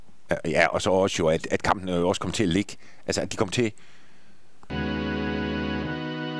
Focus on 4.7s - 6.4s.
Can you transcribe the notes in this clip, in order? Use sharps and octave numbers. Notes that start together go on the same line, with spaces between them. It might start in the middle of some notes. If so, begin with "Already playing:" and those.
Already playing: D#2 C#3 G#3 B3 F#4
D#3 B3 F#4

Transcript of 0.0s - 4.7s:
ja, og så også jo, at, at kampen jo også kom til at ligge. Altså, at de kom til...